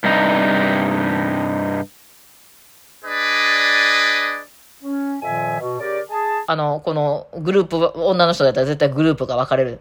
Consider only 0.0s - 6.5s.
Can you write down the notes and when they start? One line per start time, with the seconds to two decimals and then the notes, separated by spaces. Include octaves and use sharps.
0.04 G2 C3 D#4
3.04 D4 G#4 B4 D5 D#5
4.83 C#4
5.22 F2 A#2 D#3 F3 E5 G#5
5.60 B2
5.80 C#3 G4 A#4 D5
6.10 G#4 A5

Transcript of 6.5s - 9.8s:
あの、このグループ、女の人だったら絶対グループが分かれる。